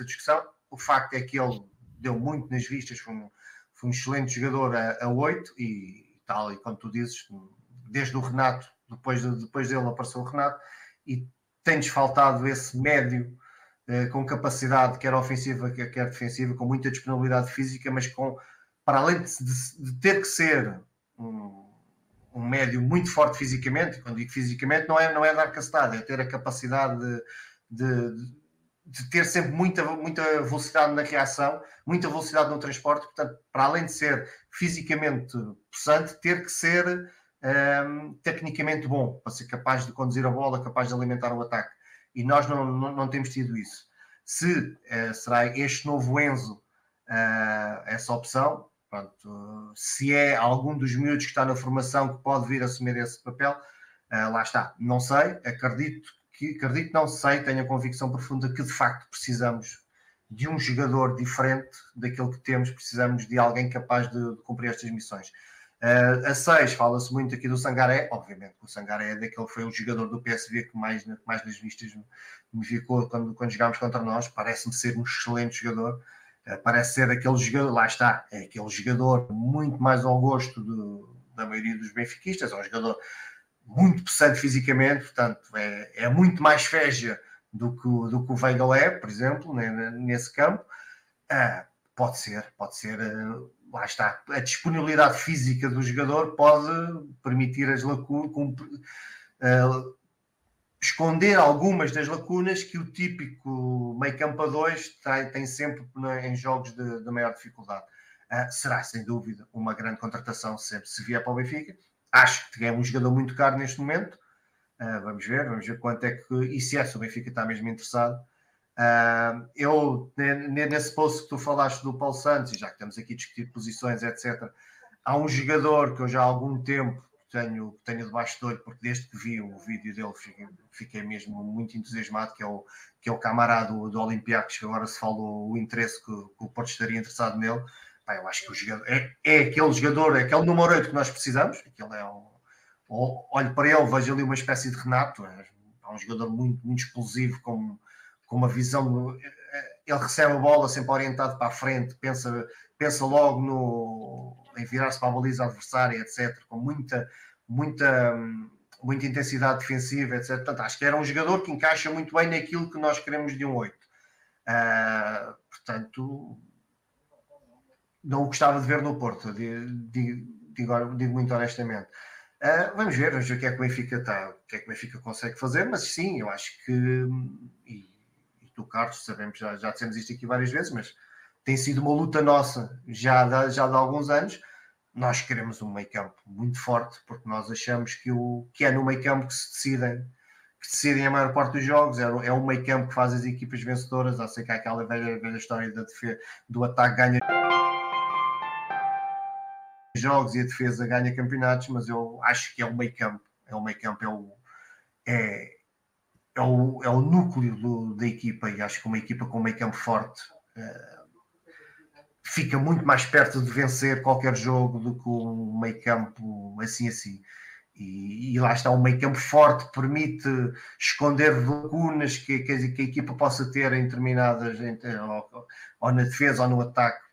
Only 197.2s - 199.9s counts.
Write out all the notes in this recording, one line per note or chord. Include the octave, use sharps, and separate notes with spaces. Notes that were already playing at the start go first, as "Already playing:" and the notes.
G5
F4 C5 F5
D6
C6
C6
D6
C6
A5
G5